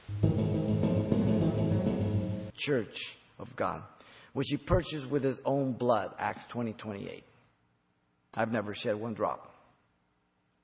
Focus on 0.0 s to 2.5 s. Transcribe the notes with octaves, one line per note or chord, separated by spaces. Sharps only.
G#2
G#2 D#3
G#2
G#2 D#3
G#2
G#2 F3
G#2
G#2 G#3
F#3
G#2 F3
G#2 D#3
G#2
G#2 F#3
G#2
G#2
G#2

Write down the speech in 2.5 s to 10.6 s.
church of God which he purchased with his own blood. Acts 20, 28. I've never shed one drop.